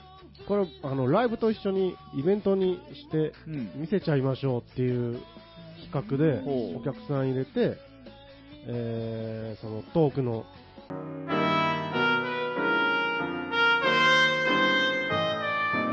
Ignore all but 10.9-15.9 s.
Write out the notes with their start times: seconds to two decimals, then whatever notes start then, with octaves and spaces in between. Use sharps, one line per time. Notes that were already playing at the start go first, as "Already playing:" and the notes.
Already playing: F#2 D#3 F#3
11.29 G2 D#3 G3 A#3 D#4 E4
11.93 B2 F#3 B3 A#4
12.24 B4
12.55 D3 F3 G#3 C#4 E4 A#4
13.19 F2 D3 F3
13.52 A#4
13.83 D#3 F#3 A#3 C5
14.46 F#2 D3 G3 B3 E4 C5
15.10 A2 E3 A3 D#5
15.41 D5
15.73 A#2 G3 C4 D#4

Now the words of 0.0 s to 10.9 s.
これ、あの、ライブと一緒にイベントにして。見せちゃいましょうっていう企画で、お客さん入れて、えー、そのトークの、